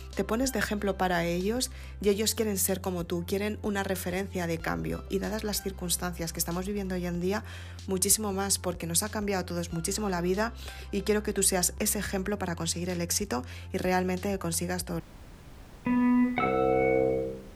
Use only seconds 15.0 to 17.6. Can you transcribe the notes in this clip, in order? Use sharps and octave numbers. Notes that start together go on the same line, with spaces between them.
B3
C2 F#5 E6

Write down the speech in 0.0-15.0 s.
te pones de ejemplo para ellos y ellos quieren ser como tú, quieren una referencia de cambio. Y dadas las circunstancias que estamos viviendo hoy en día, muchísimo más porque nos ha cambiado a todos muchísimo la vida y quiero que tú seas ese ejemplo para conseguir el éxito y realmente consigas todo